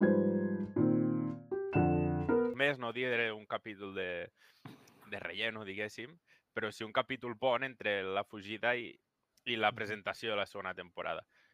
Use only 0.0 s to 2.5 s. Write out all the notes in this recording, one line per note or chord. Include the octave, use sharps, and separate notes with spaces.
G#2 F3 G3 B4 C5 G#6
A#2 D#3 C4
G4
F2 D3 F#5 E7
B3 A#4